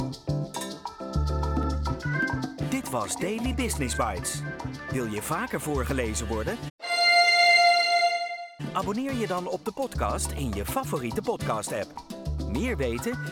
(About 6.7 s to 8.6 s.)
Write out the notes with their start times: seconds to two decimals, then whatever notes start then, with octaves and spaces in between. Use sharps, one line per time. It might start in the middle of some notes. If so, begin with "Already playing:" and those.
6.84 F5 C7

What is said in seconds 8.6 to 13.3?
Abonneer je dan op de podcast in je favoriete podcast-app. Meer weten?